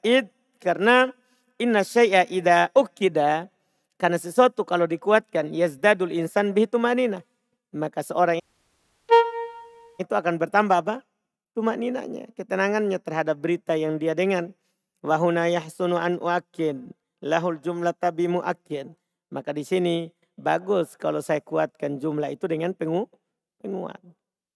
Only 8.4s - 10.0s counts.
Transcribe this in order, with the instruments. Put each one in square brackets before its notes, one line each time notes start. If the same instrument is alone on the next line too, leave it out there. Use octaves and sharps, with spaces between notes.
[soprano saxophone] A#4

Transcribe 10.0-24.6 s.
itu akan bertambah apa? Tumaninanya, ketenangannya terhadap berita yang dia dengar. Wahuna yahsunu an uakid lahul jumlah tabi muakid. Maka di sini bagus kalau saya kuatkan jumlah itu dengan pengu, penguat.